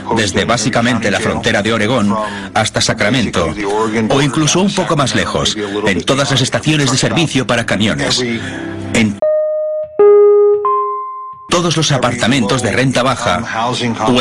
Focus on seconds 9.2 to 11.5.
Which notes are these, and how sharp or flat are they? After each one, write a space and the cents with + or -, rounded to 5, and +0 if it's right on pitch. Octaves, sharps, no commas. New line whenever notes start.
D#5 -20
G#4 -15
C6 -5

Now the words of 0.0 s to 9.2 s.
desde básicamente la frontera de Oregón hasta Sacramento o incluso un poco más lejos, en todas las estaciones de servicio para camiones en